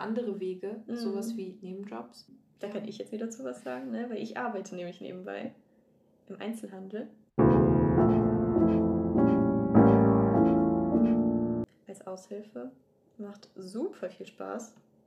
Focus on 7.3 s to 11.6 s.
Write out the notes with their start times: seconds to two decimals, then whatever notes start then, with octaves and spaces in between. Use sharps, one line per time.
7.38 E1 D2 C#3 E3
7.97 A#1 A#2 F3 A3
8.56 F2 E3 A3 E4
9.15 A#1 A2 G3 C#4
9.75 A1 A2 G3 A#3 C#4
10.33 E2 E3 A3 C#4 F4
10.92 A#1 A#2 A3 D4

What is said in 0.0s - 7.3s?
andere Wege, mhm. sowas wie Nebenjobs. Da kann ich jetzt wieder zu was sagen, ne? weil ich arbeite nämlich nebenbei im Einzelhandel